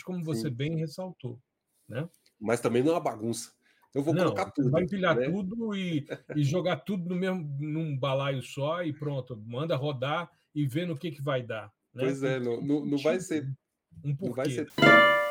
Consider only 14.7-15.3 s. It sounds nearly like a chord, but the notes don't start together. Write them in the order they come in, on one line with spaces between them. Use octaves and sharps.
B5 F5 D5